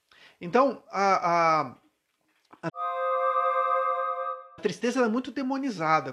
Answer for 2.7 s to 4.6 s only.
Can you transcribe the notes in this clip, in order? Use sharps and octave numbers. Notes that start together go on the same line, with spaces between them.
C5 F5 D6 D#6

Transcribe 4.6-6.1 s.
tristeza é muito demonizada